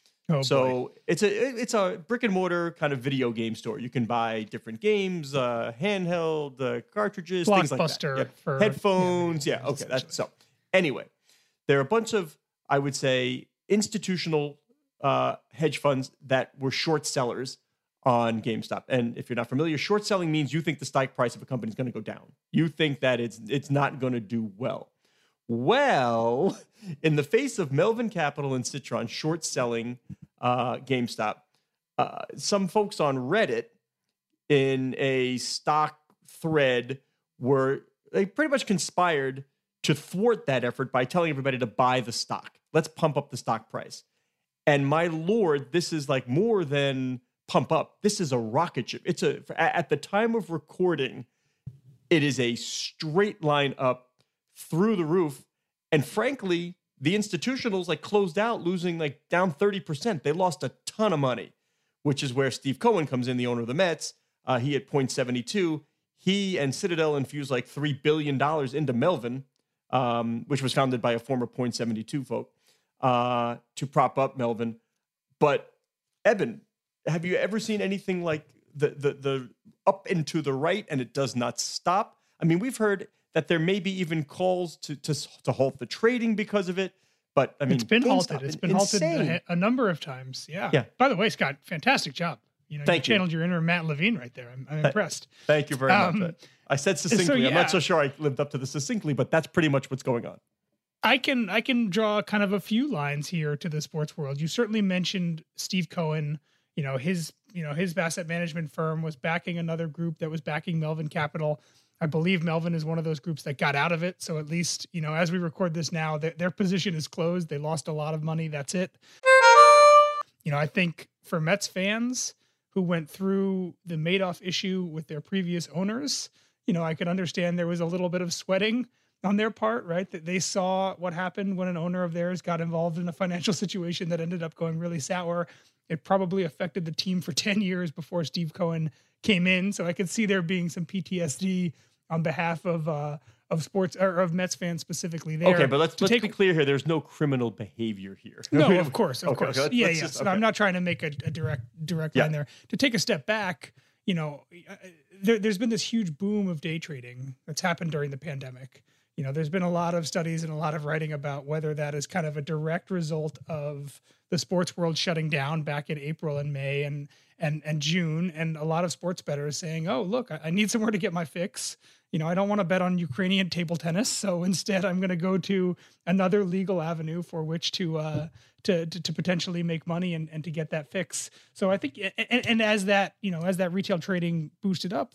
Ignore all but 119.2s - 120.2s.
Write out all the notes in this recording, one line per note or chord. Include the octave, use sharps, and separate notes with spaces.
C5
A#4
D5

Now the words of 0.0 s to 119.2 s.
Oh, so it's a it's a brick and mortar kind of video game store. You can buy different games, uh, handheld uh, cartridges, things like that. Blockbuster Yeah. for- headphones. yeah, Yeah, okay. That's so. Anyway, there are a bunch of I would say institutional uh, hedge funds that were short sellers on GameStop. And if you're not familiar, short selling means you think the stock price of a company is going to go down. You think that it's it's not going to do well. Well, in the face of Melvin Capital and Citron short selling uh, GameStop, uh, some folks on Reddit in a stock thread were they pretty much conspired to thwart that effort by telling everybody to buy the stock. Let's pump up the stock price. And my lord, this is like more than pump up. This is a rocket ship. It's a at the time of recording, it is a straight line up through the roof. And frankly, the institutionals like closed out losing like down 30%. They lost a ton of money, which is where Steve Cohen comes in, the owner of the Mets. Uh, he at Point72. He and Citadel infused like $3 billion into Melvin, um, which was founded by a former Point72 folk, uh, to prop up Melvin. But Eben, have you ever seen anything like the, the the up and to the right and it does not stop? I mean, we've heard that there may be even calls to to, to halt the trading because of it. But I mean, it's been halted. It's been halted a, a number of times. Yeah. Yeah. By the way, Scott, fantastic job. You know, Thank you you. channeled your inner Matt Levine right there. I'm, I'm impressed. Thank you very Um, much. I said succinctly. I'm not so sure I lived up to the succinctly, but that's pretty much what's going on. I can I can draw kind of a few lines here to the sports world. You certainly mentioned Steve Cohen. You know his you know his asset management firm was backing another group that was backing Melvin Capital. I believe Melvin is one of those groups that got out of it. So at least you know as we record this now, their, their position is closed. They lost a lot of money. That's it.